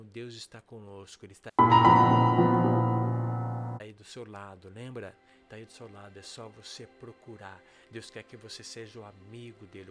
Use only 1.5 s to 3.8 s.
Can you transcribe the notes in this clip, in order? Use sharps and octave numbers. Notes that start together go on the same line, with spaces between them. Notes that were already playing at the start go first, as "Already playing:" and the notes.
A#2 B5
A#5
F3 B3 B5
A#2
F3 B3
A#2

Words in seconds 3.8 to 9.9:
aí do seu lado, lembra? Está aí do seu lado, é só você procurar. Deus quer que você seja o amigo dele,